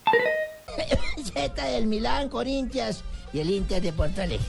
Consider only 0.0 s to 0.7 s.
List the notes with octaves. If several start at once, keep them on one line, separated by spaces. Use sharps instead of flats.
A5
A#4
B4
D#5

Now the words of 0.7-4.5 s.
camiseta del Milán, Corinthians y el Inter de Porto Alegre.